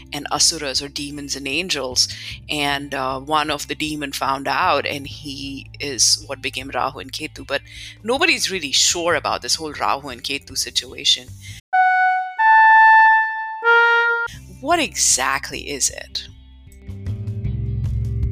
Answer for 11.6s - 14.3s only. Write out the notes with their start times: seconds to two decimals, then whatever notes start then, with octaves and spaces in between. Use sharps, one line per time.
11.73 F#5
12.39 A5
13.65 A#4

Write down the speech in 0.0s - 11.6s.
and asuras or demons and angels. And uh, one of the demon found out and he is what became rahu and ketu. But nobody's really sure about this whole rahu and ketu situation